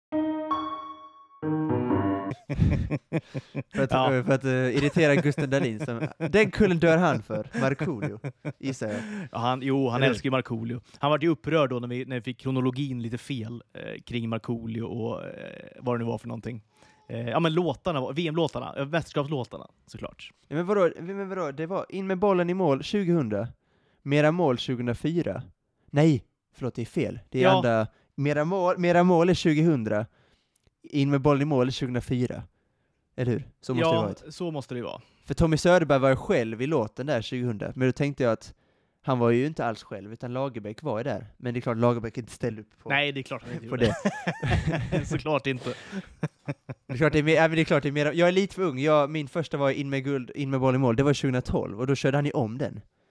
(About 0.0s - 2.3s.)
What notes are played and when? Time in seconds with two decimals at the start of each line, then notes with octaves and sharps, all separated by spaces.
0.12 D#4
0.51 C#6
1.42 D#3
1.69 B2
1.90 G2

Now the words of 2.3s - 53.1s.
för att, Ja. för att eh, irritera Gusten Dahlin. Som, den kullen dör han för, Markoolio, gissar jag. Ja, han, jo, han Eller älskar ju Markoolio. Han var ju upprörd då när vi, när vi fick kronologin lite fel eh, kring Markoolio och eh, vad det nu var för någonting. Eh, ja men låtarna, VM-låtarna, eh, mästerskapslåtarna såklart. Ja, men vadå, men vadå, det var in med bollen i mål 2000, mera mål 2004. Nej, förlåt, det är fel. Det är Ja. andra, mera mål, mera mål är 2000, in med bollen i mål är 2004. Eller hur? Så måste det ja, varit. så måste det ju vara. För Tommy Söderberg var ju själv i låten där 2000, men då tänkte jag att han var ju inte alls själv, utan Lagerbäck var ju där. Men det är klart, Lagerbäck inte ställde upp på, Nej, det är klart han inte gjorde det. Såklart inte. Det är klart det är mer, ja, det är klart det är mer, jag är lite för ung, jag, min första var in med guld, in med boll i mål, det var 2012, och då körde han ju om den.